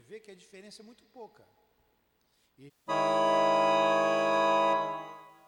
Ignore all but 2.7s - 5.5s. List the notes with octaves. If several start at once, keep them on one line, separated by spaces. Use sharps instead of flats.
D#3 G#3 E4 C#5 B5 D#6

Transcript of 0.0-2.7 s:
vê que a diferença é muito pouca. E